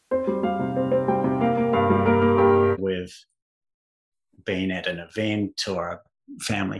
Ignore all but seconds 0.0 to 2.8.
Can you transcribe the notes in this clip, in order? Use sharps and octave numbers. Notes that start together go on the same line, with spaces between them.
C4 C5
G3
G3 F5
C3
C4
C4
G3 G5
C3
A#3 F5
A#3
G2 F5
G3
A#3 A#4
A#3
G2 G4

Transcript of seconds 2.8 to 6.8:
we've been at an event or a family